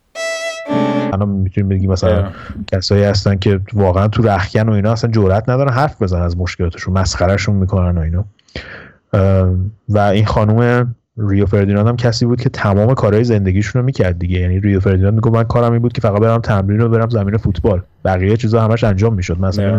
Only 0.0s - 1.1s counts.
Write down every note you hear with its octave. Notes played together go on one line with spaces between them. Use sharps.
E5
C3 G#3 A3 C#4 D4